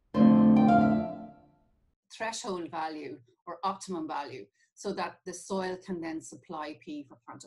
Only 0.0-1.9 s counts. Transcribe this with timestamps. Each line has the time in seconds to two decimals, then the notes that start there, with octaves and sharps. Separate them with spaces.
0.14 F2 D3 A3 C5
0.56 G5
0.68 F5
0.81 E5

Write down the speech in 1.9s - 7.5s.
threshold value or optimum value so that the soil can then supply P for plant